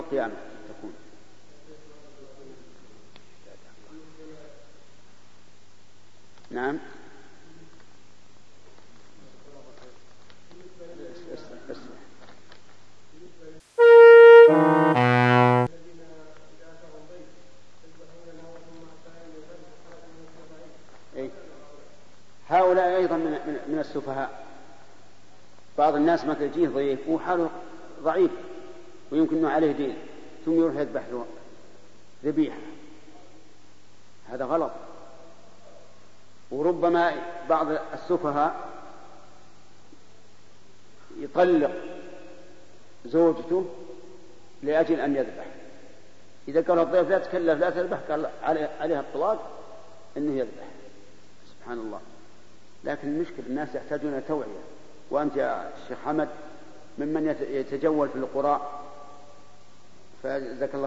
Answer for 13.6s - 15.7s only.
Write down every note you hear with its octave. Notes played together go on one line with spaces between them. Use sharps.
A#4
D#3 E3 D#4
B2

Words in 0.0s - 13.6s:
القيامة تكون. نعم.